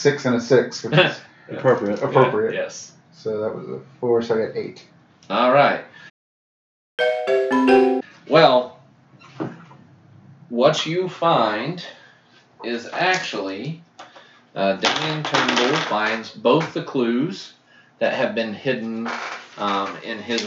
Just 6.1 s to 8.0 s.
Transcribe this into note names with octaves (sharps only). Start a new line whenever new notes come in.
B4 D#5 F#5
G4 C5 E5
C4 G#4 B5
F#4 G4 B4 C5 F#5 G5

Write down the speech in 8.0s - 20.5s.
Well, what you find is actually uh, Damien Turnbull finds both the clues that have been hidden um, in his